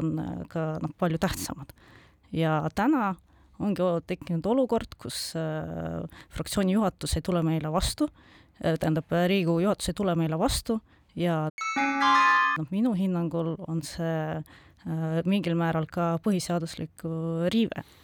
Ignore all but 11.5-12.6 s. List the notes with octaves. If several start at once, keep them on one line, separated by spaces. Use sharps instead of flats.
E6 C#7
C#4 G#5 C7
C6 D6 F6 G#6 B6
D#6 A6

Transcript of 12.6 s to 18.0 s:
noh, minu hinnangul on see äh, mingil määral ka põhiseaduslik riive,